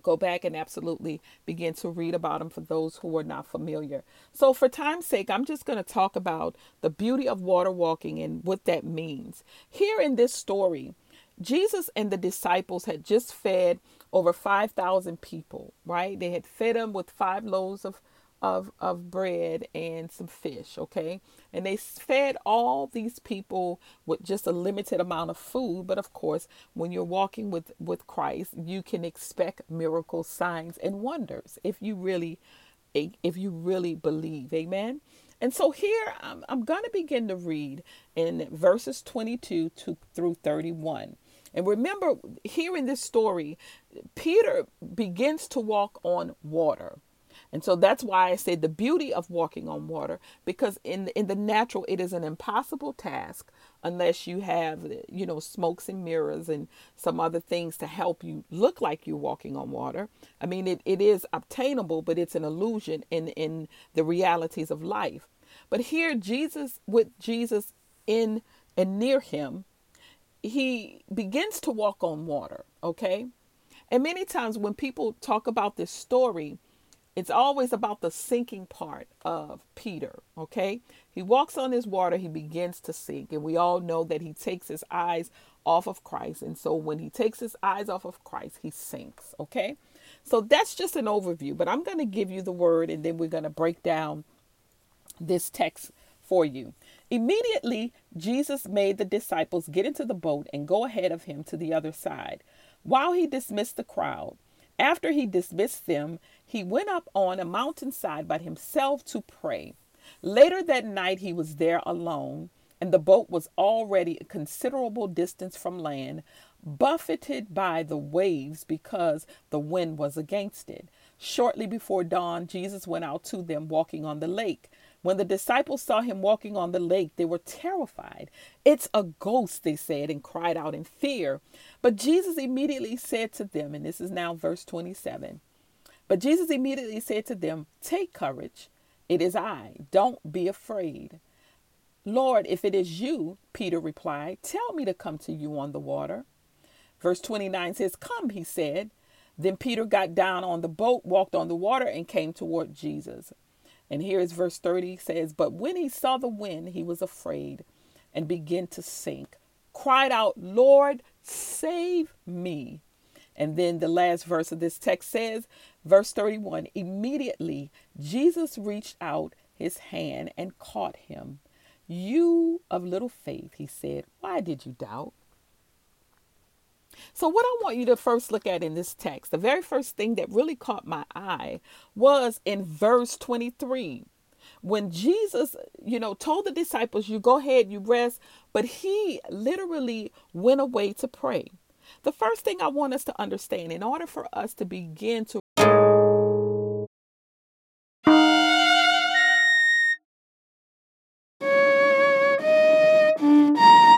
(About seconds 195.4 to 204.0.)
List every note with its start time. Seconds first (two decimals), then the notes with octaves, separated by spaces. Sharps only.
195.57 A2 G#3 D#4
198.07 D#4 F5 F#5
199.14 A#6
201.44 C#5
202.42 D#5
203.20 D4
203.59 A#5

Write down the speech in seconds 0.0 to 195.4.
go back and absolutely begin to read about them for those who are not familiar. So, for time's sake, I'm just going to talk about the beauty of water walking and what that means. Here in this story, Jesus and the disciples had just fed over 5,000 people, right? They had fed them with five loaves of of, of bread and some fish, okay? And they fed all these people with just a limited amount of food. But of course, when you're walking with, with Christ, you can expect miracles, signs, and wonders if you really if you really believe. Amen. And so here I'm, I'm going to begin to read in verses 22 to, through 31. And remember, here in this story, Peter begins to walk on water. And so that's why I say the beauty of walking on water, because in in the natural it is an impossible task unless you have you know smokes and mirrors and some other things to help you look like you're walking on water. I mean it, it is obtainable, but it's an illusion in in the realities of life. But here Jesus with Jesus in and near him, he begins to walk on water, okay? And many times when people talk about this story, it's always about the sinking part of Peter, okay? He walks on his water, he begins to sink, and we all know that he takes his eyes off of Christ. And so when he takes his eyes off of Christ, he sinks, okay? So that's just an overview, but I'm going to give you the word and then we're going to break down this text for you. Immediately, Jesus made the disciples get into the boat and go ahead of him to the other side while he dismissed the crowd. After he dismissed them, he went up on a mountainside by himself to pray. Later that night, he was there alone, and the boat was already a considerable distance from land, buffeted by the waves because the wind was against it. Shortly before dawn, Jesus went out to them walking on the lake. When the disciples saw him walking on the lake, they were terrified. It's a ghost, they said, and cried out in fear. But Jesus immediately said to them, and this is now verse 27 But Jesus immediately said to them, Take courage. It is I. Don't be afraid. Lord, if it is you, Peter replied, tell me to come to you on the water. Verse 29 says, Come, he said. Then Peter got down on the boat, walked on the water, and came toward Jesus. And here is verse 30 says, But when he saw the wind, he was afraid and began to sink, cried out, Lord, save me. And then the last verse of this text says, verse 31 Immediately Jesus reached out his hand and caught him. You of little faith, he said, why did you doubt? So, what I want you to first look at in this text, the very first thing that really caught my eye was in verse 23. When Jesus, you know, told the disciples, You go ahead, you rest, but he literally went away to pray. The first thing I want us to understand in order for us to begin to